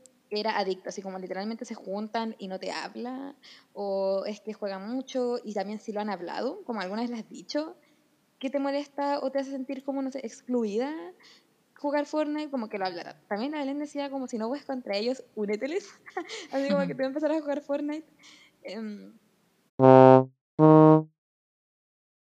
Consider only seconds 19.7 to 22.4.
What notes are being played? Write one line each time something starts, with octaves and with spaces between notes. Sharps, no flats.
C3
D#3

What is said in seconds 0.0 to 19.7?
era adicto, así como literalmente se juntan y no te habla, o es que juega mucho y también si lo han hablado, como alguna vez le has dicho, que te molesta o te hace sentir como, no sé, excluida jugar Fortnite, como que lo hablara. También la Belén decía como si no juegas contra ellos, úneteles, así como que te va a empezar a jugar Fortnite. Em,